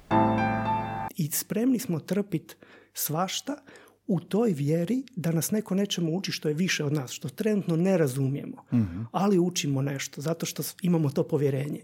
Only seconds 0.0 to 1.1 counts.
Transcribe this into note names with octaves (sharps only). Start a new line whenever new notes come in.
A1 A2 G3 C4 E4 A5
G5
A5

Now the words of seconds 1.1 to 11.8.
I spremni smo trpiti svašta u toj vjeri da nas neko nečemu uči što je više od nas, što trenutno ne razumijemo, mhm. ali učimo nešto zato što imamo to povjerenje.